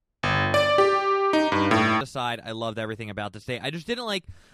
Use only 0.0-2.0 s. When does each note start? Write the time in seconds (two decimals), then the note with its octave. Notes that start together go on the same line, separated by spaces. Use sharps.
0.23 G1
0.54 D5
0.78 G4
1.33 D#4
1.52 G2
1.71 A2